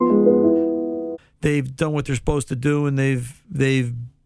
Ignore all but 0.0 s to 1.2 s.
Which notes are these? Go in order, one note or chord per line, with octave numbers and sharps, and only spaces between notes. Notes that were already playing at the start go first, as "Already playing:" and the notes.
Already playing: F3 B3 C6
G#3
B3
E4